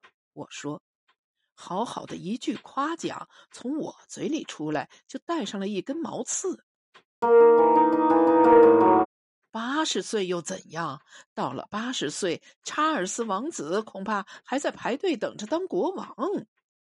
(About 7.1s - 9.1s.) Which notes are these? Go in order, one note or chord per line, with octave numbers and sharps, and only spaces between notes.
A#3
D#4
E3
D#4
D#4
E3
D#4
A#3
A2
F#3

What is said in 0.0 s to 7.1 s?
我说，好好的一句夸奖从我嘴里出来，就带上了一根毛刺。